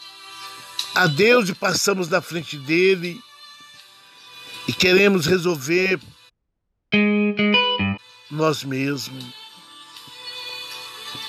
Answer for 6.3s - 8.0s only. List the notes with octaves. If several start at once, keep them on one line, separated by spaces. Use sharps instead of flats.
G#3
G#3
B4
G2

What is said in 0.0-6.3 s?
a Deus e passamos na frente dele e queremos resolver